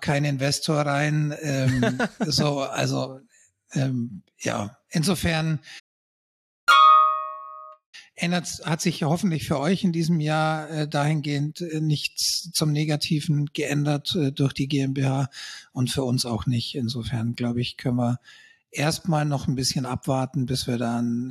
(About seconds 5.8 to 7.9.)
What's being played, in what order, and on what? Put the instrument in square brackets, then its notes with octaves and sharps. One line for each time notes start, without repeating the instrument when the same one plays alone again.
[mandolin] D#5 C#6 D#6 F6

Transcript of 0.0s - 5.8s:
keinen Investor rein. Ähm, so, also ähm, ja, insofern